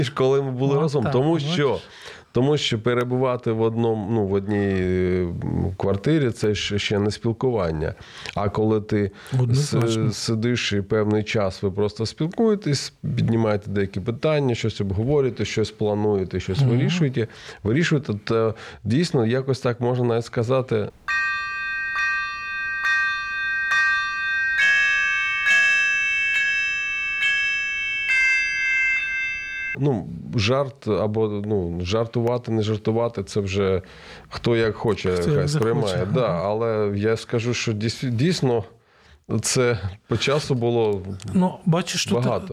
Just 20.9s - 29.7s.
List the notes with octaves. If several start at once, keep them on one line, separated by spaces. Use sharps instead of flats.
D6 G6 A#6 D#7
D6 G6 A#6 D#7
D6 G6 A#6 D#7
D6 G6 A#6 D#7
G#6 C#7 E7 G7
G#6 C#7 E7 G7
G#6 C#7 E7 G7
G#6 C#7 E7 G7
G6 C7 E7
G6 C7 E7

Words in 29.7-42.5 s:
Ну, жарт або ну, жартувати, не жартувати, це вже хто як хоче, Хто хай сприймає. Да, але я скажу, що дійсно. Це по часу було Ну, бачиш, тут, Багато.